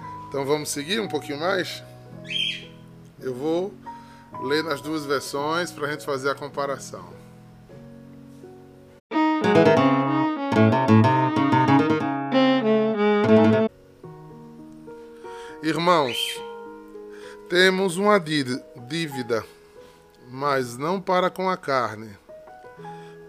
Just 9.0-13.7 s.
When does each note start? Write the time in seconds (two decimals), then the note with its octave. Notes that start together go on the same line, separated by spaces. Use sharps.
9.12 D#4
9.44 F#3 G#3
9.55 E3
9.65 D#3
9.76 C#3 C4
10.08 D#4
10.40 C#4
10.52 C3
10.56 A2
10.72 C3
10.88 A2
11.04 C3 D#4
11.36 C#3
11.52 C3
11.68 C#3
11.79 D#3
11.90 D#3
12.00 C#3
12.32 C4
12.64 A3
12.97 G#3
13.24 C3
13.28 A2 A3
13.36 G#2
13.44 A2
13.53 C3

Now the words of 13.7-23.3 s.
Irmãos, temos uma dívida, mas não para com a carne,